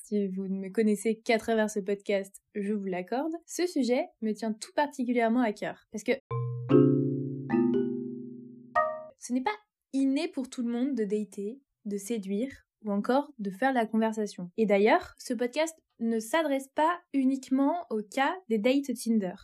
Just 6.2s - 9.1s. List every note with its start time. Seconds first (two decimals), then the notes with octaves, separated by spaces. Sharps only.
6.31 B2
6.69 C#3 C4 D4 F4 F#4 G#4
7.50 A3 B3 E4 F4
7.74 G4
8.75 D#5 F5 A#5 D6 D#6 A#6